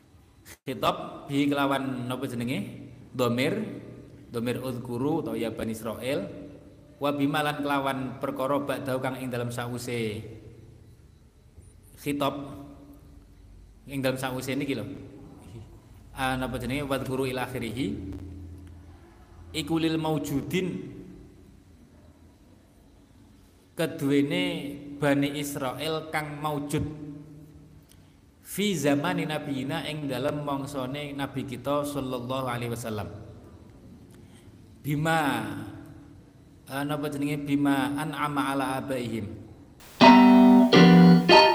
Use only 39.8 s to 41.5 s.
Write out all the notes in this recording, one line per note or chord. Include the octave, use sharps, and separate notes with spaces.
G3 B3 E5 A#5
F3 B3 D4 G4 A#4
F4 G4 D#5 A5 A#5